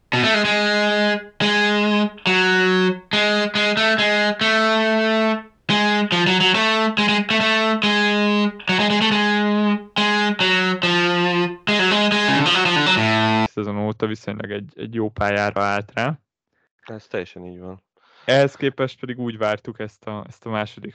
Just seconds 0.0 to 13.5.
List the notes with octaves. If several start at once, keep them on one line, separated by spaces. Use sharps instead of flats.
B2
A3
G#3
G#3
G#3
F#3
G#3
G#3
A3
G#3
A3
G#3
F3
F#3
F#3
A3
G#3
G#3
A3
A3
G#3
F#3
G#3
G#3
A3
G#3
G#3
F#3
F3
G#3
F#3
G#3
G#3
C#3
D3
F3
F#3
F3
D3
F#3
A2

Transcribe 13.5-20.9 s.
szezon óta viszonylag egy, egy jó pályára állt rá. Ez teljesen így van. Ehhez képest pedig úgy vártuk ezt a, ezt a második